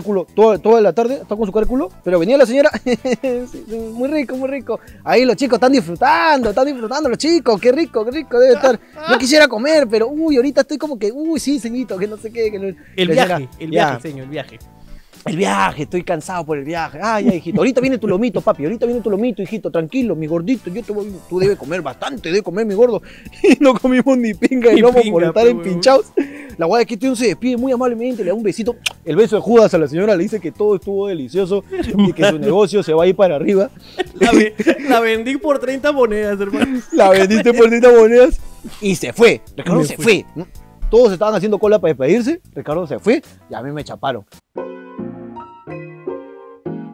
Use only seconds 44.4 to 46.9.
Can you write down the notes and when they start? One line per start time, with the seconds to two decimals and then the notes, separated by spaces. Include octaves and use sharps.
44.55 F#3 C4 A4 B4 C5
44.98 A#1 A#2 C4
45.36 A#5 E6
45.67 D#3 F4 C5 B6 D#7
46.06 C#4 G4 A#4 C5
46.65 E3 G#3 A#3 C#4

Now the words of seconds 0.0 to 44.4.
de culo toda, toda la tarde, estaba con su cara de culo, pero venía la señora. Muy rico, muy rico. Ahí los chicos están disfrutando, están disfrutando los chicos. Qué rico, qué rico debe estar. Yo quisiera comer, pero uy, ahorita estoy como que, uy, sí, señorito, que no sé qué. Que no- El viaje, señora, el ya, viaje, señor, el viaje. El viaje, estoy cansado por el viaje. Ay, ya, hijito. Ahorita viene tu lomito, papi. Ahorita viene tu lomito, hijito. Tranquilo, mi gordito. Yo te voy. Tú debes comer bastante, debes comer, mi gordo. Y no comimos ni pinga y lomo por pinga, estar pe, empinchados. La guay que este se despide muy amablemente, le da un besito. El beso de Judas a la señora le dice que todo estuvo delicioso y que su negocio se va a ir para arriba. La, ve- la vendí por 30 monedas, hermano. La vendiste por 30 monedas y se fue. Ricardo se fui. fue. Todos estaban haciendo cola para despedirse. Ricardo se fue y a mí me chaparon.